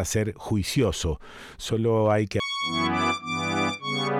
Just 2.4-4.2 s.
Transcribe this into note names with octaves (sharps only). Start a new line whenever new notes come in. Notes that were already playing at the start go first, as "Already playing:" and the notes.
Already playing: C#6
F#2 E3 B3 E4
D6
G2 E3 B3 D6
C#3 G3 B3 C#6